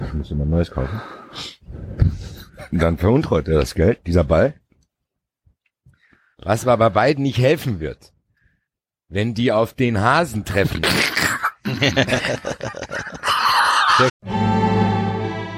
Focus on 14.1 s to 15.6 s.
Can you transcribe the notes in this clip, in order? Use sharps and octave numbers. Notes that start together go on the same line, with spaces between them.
G#1 A2 F3 F#3 G4 A4
E4